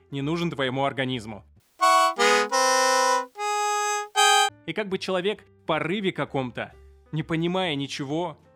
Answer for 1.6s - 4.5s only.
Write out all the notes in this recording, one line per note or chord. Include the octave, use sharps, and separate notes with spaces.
E4 F#5 C#6
G#3 B3 G#4
C4 B4
G#4
G#4 G5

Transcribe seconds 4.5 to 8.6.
И как бы человек в порыве каком-то, не понимая ничего,